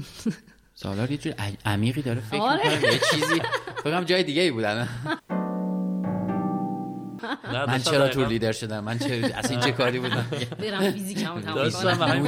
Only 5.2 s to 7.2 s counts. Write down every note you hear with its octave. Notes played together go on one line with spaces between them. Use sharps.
F#3 A3 B3 D4 C5 D#5
G#1 B2
G3 D4 E4 G4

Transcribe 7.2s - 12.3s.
نه، من چرا تور لیدر شدم؟ من چرا اصلا این چه کاری بودم؟ برم فیزیکمو تموم داشتم به همین.